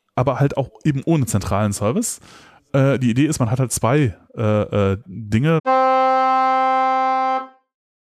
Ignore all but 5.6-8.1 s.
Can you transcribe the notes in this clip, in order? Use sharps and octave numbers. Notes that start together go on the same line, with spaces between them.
C4 C5